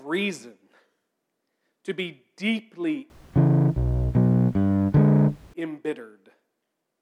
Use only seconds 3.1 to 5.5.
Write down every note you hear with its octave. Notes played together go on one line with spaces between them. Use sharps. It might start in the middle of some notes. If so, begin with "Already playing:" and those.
C#3 E3
B1
B2 F#3
G2
D3 F3 G#3